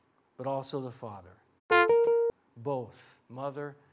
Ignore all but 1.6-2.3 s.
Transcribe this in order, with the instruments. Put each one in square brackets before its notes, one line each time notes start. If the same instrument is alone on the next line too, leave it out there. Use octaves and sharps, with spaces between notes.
[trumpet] F4 [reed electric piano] A4
[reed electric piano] A#4
A#4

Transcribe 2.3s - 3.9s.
Both, mother